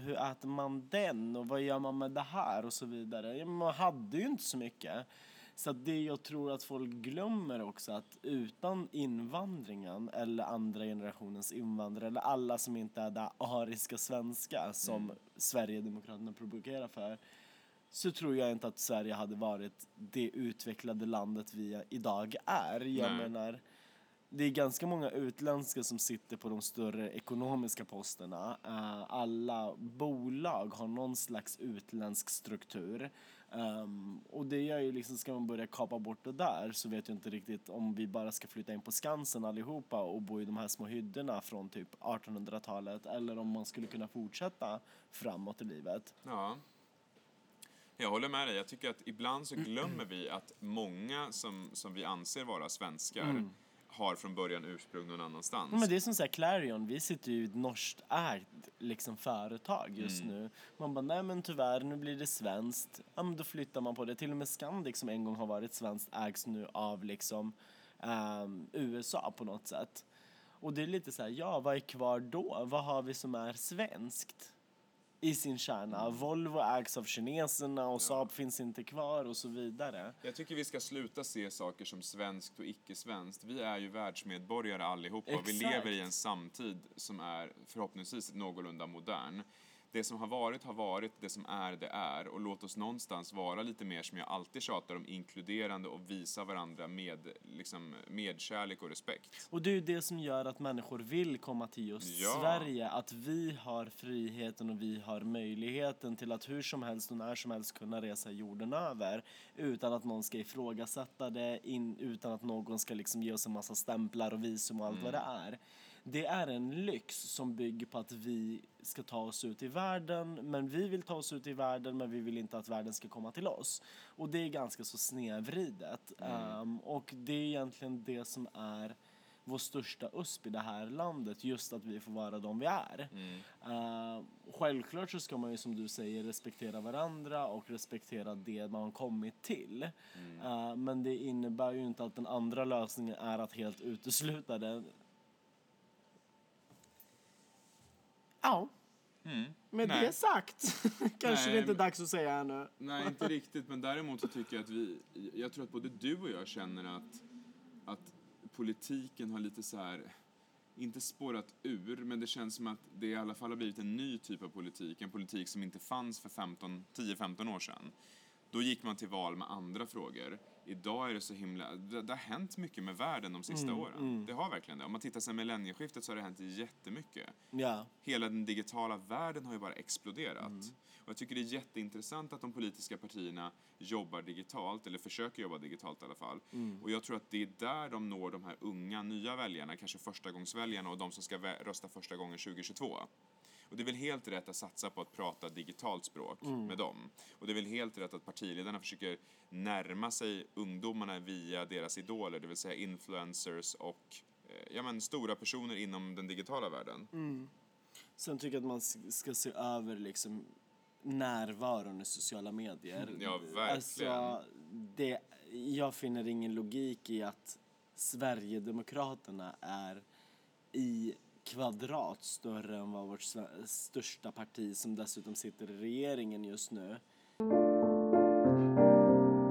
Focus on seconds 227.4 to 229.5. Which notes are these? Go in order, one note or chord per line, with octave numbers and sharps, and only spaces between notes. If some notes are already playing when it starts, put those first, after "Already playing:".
Already playing: A3
D4 F4
A3
D4 F4
C3
G3 A#3 D4 G4
C3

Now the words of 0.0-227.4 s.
Och hur äter man den? Och vad gör man med det här? Och så vidare. Ja, man hade ju inte så mycket. Så det jag tror att folk glömmer också att utan invandringen eller andra generationens invandrare eller alla som inte är det ariska svenska som Sverigedemokraterna propagerar för så tror jag inte att Sverige hade varit det utvecklade landet vi idag är. Jag Nej. menar, det är ganska många utländska som sitter på de större ekonomiska posterna. Eh, alla bolag har någon slags utländsk struktur. Ehm, och det gör ju liksom, ska man börja kapa bort det där så vet jag inte riktigt om vi bara ska flytta in på Skansen allihopa och bo i de här små hyddorna från typ 1800-talet eller om man skulle kunna fortsätta framåt i livet. Ja. Jag håller med dig. Jag tycker att ibland så glömmer vi att många som, som vi anser vara svenskar har från början ursprung någon annanstans. Ja, men det är som här, Clarion, vi sitter ju i ett norskt ägt liksom, företag just Mm. nu. Man bara, nej men tyvärr, nu blir det svenskt. Ja men då flyttar man på det. Till och med Scandic som en gång har varit svenskt ägs nu av liksom ehm, USA på något sätt. Och det är lite så här, ja vad är kvar då? Vad har vi som är svenskt? I sin kärna. Mm. Volvo ägs av kineserna och Saab finns inte kvar och så vidare. Jag tycker vi ska sluta se saker som svenskt och icke-svenskt. Vi är ju världsmedborgare allihopa och vi Exakt. lever i en samtid som är förhoppningsvis någorlunda modern. Det som har varit har varit, det som är det är och låt oss någonstans vara lite mer som jag alltid tjatar om, inkluderande och visa varandra med liksom, medkärlek och respekt. Och det är ju det som gör att människor vill komma till just Ja. Sverige. Att vi har friheten och vi har möjligheten till att hur som helst och när som helst kunna resa jorden över. Utan att någon ska ifrågasätta det, in, utan att någon ska liksom ge oss en massa stämplar och visum och allt vad det är. Det är en lyx som bygger på att vi ska ta oss ut i världen, men vi vill ta oss ut i världen, men vi vill inte att världen ska komma till oss. Och det är ganska så snedvridet. Um, och det är egentligen det som är vår största USP i det här landet, just att vi får vara de vi är. Uh, självklart så ska man ju som du säger respektera varandra och respektera det man kommit till. Uh, men det innebär ju inte att den andra lösningen är att helt utesluta den. Ja. Med Nej. det sagt kanske Nej, det inte är dags att säga ännu. Nej, inte riktigt. Men däremot så tycker jag att vi... Jag tror att både du och jag känner att, att politiken har lite så här... Inte spårat ur, men det känns som att det i alla fall har blivit en ny typ av politik. En politik som inte fanns för 15 10-15 år sedan. Då gick man till val med andra frågor. Idag är det så himla... Det, det har hänt mycket med världen de sista åren. Det har verkligen det. Om man tittar sen millennieskiftet så har det hänt jättemycket Ja. hela den digitala världen har ju bara exploderat. Och jag tycker det är jätteintressant att de politiska partierna jobbar digitalt, eller försöker jobba digitalt i alla fall. Och jag tror att det är där de når de här unga, nya väljarna, kanske förstagångsväljarna och de som ska rösta första gången 2022. Och det är väl helt rätt att satsa på att prata digitalt språk med dem. Och det är väl helt rätt att partiledarna försöker närma sig ungdomarna via deras idoler, det vill säga influencers och eh, ja, men, stora personer inom den digitala världen. Sen tycker jag att man ska se över liksom närvaron i sociala medier. Ja, verkligen. Alltså, det, jag finner ingen logik i att Sverigedemokraterna är i kvadrat större än vad vårt största parti som dessutom sitter i regeringen just nu